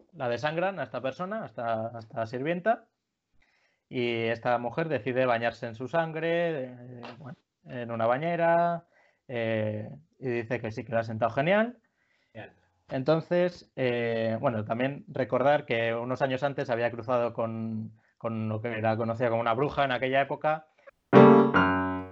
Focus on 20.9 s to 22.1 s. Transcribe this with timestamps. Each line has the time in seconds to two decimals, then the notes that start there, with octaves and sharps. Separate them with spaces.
21.13 C#3 G3 A3 A#3
21.54 F#2 F6